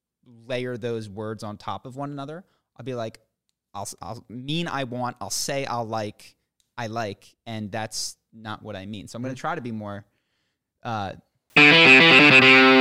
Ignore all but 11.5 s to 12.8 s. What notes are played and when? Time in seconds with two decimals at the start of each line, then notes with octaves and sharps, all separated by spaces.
11.57 D3
11.71 E3
11.85 C3
12.00 E3
12.11 C3
12.20 D3
12.31 C3
12.42 C3